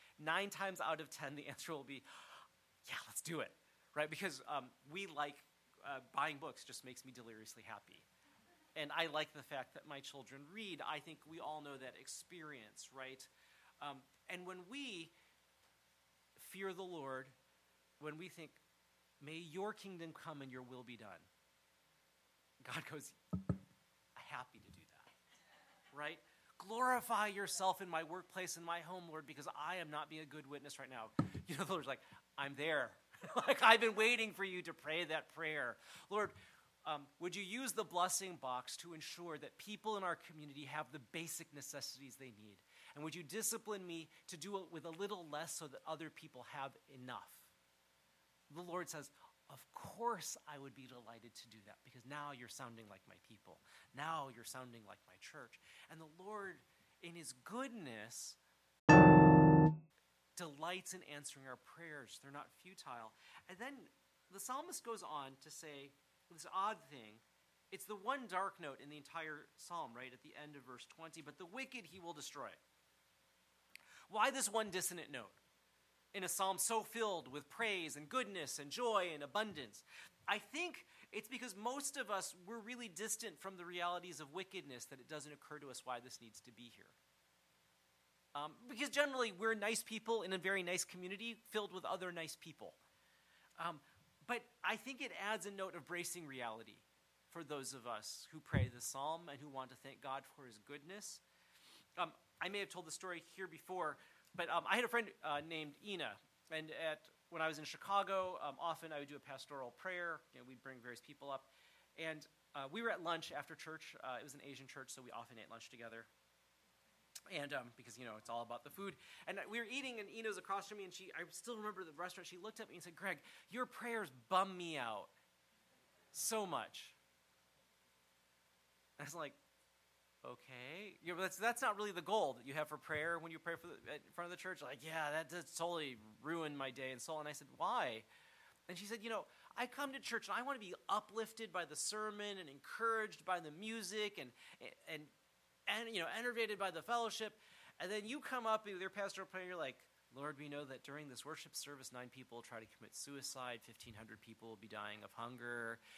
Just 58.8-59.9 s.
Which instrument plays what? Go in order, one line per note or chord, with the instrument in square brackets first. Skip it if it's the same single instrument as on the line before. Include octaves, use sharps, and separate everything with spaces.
[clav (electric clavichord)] C2 F2 F#3 [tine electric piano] D#3 A5